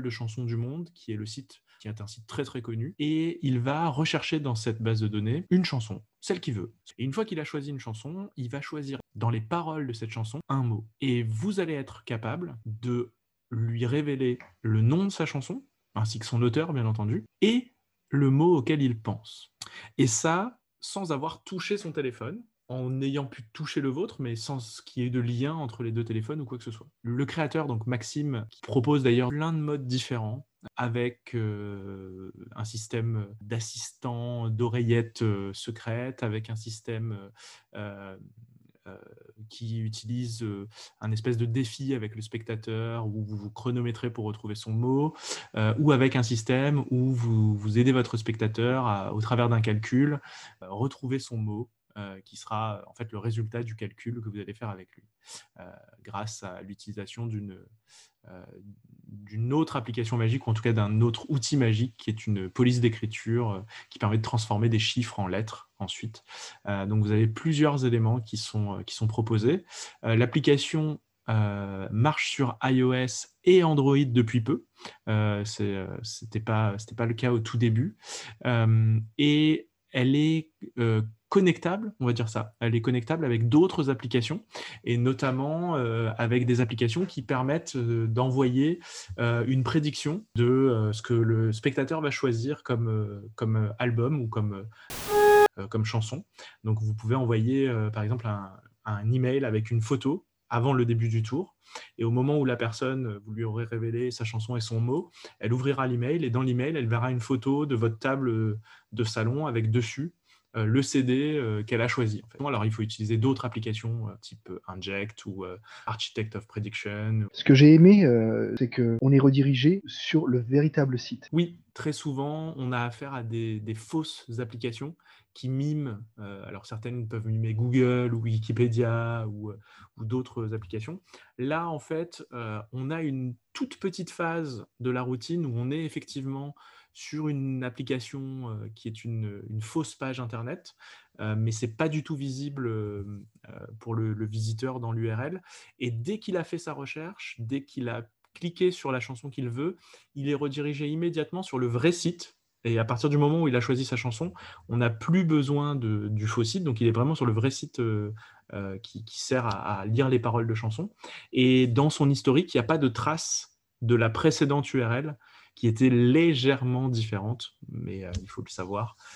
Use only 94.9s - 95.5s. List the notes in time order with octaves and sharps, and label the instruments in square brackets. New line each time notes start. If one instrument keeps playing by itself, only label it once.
[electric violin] G#4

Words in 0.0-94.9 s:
de chansons du monde, qui est le site, qui est un site très très connu, et il va rechercher dans cette base de données une chanson, celle qu'il veut. Et une fois qu'il a choisi une chanson, il va choisir dans les paroles de cette chanson un mot. Et vous allez être capable de lui révéler le nom de sa chanson, ainsi que son auteur, bien entendu, et le mot auquel il pense. Et ça, sans avoir touché son téléphone, en ayant pu toucher le vôtre, mais sans qu'il y ait de lien entre les deux téléphones ou quoi que ce soit. Le créateur, donc Maxime, propose d'ailleurs plein de modes différents, avec euh, un système d'assistant, d'oreillettes euh, secrètes, avec un système euh, qui utilise euh, un espèce de défi avec le spectateur où vous vous chronométrez pour retrouver son mot, euh, ou avec un système où vous, vous aidez votre spectateur au travers d'un calcul, retrouver son mot. qui sera en fait le résultat du calcul que vous allez faire avec lui, grâce à l'utilisation d'une d'une autre application magique, ou en tout cas d'un autre outil magique qui est une police d'écriture euh, qui permet de transformer des chiffres en lettres ensuite. Euh, donc vous avez plusieurs éléments qui sont, euh, proposés. L'application marche sur iOS et Android depuis peu. Ce n'était pas, pas le cas au tout début. et elle est connectable, on va dire ça. Elle est connectable avec d'autres applications et notamment euh, avec des applications qui permettent euh, d'envoyer euh, une prédiction de ce que le spectateur va choisir comme, comme album ou comme,